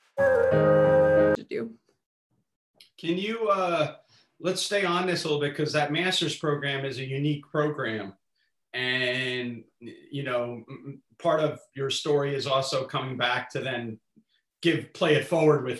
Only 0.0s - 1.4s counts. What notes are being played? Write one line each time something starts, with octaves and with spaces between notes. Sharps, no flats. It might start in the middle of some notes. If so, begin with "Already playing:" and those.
F2 C#5
C5
A#4
C5
D#3 G#3 D#4
F2
G#3 D#4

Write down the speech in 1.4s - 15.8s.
to do. Can you uh, let's stay on this a little bit because that master's program is a unique program. And, you know, part of your story is also coming back to then give play it forward with